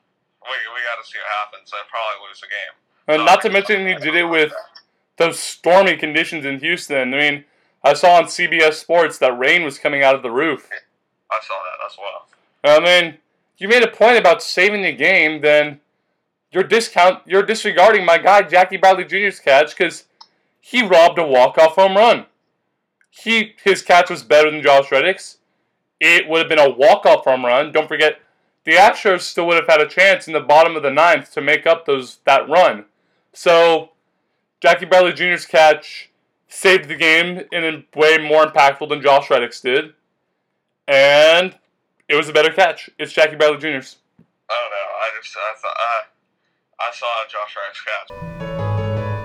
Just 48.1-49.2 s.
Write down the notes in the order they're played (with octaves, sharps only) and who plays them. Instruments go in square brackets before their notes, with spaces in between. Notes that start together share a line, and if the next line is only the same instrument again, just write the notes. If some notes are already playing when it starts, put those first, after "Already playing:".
Already playing: [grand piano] B4 D5
[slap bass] E3
[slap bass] E3 [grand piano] A4 C#5
[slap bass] G#2 [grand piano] G#4 B4
[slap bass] G#2 [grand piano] A4 C#5
[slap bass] G#2 [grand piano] B4 D5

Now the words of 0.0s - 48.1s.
We we got to see what happens. They probably lose the game. And not to mention he did it with those stormy conditions in Houston. I mean, I saw on CBS Sports that rain was coming out of the roof. I saw that as well. I mean, you made a point about saving the game, then you're discount you're disregarding my guy Jackie Bradley Jr.'s catch because he robbed a walk-off home run. He his catch was better than Josh Reddick's. It would have been a walk-off home run. Don't forget, the Astros still would have had a chance in the bottom of the ninth to make up those that run. So Jackie Bradley Jr.'s catch saved the game in a way more impactful than Josh Reddick's did. And it was a better catch. It's Jackie Bradley Jr.'s. I don't know. I just I thought I I saw Josh Reddick's catch.